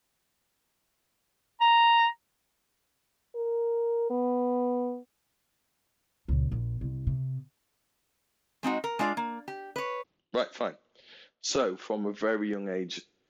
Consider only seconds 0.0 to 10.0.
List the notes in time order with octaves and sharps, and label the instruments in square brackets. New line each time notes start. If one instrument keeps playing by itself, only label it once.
[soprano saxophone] A#5
[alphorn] A#4
B3
[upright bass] C#2 A#2
A#1
C2
C3
[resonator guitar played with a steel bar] G#3 C4 D#4 F#4
A#4
G#3 D4 F4 D5
A#3
G4
B4 C#5